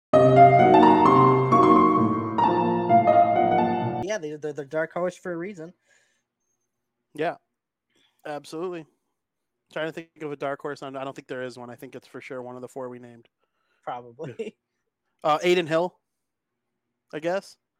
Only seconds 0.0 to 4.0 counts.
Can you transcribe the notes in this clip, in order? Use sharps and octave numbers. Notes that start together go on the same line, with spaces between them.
C3 D#5
F5
F#3 A#3 D#4 F#5
A5
A#5
C3 C6
F#3 A#3 D#4 C#6
C6
C#6
A2
A#5
F3 A#3 A5
A2 F5
D#5
F5
F3 A#3 F#5
F#5
A5
A#2